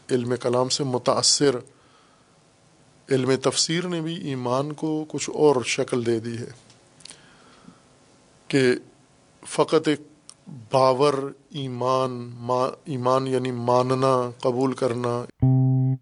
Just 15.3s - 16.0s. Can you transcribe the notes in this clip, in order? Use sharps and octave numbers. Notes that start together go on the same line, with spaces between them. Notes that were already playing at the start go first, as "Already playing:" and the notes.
C3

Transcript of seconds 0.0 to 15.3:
علم کلام سے متاثر علم تفسیر نے بھی ایمان کو کچھ اور شکل دے دی ہے کہ فقط ایک باور، ایمان، ما، ایمان یعنی ماننا، قبول کرنا،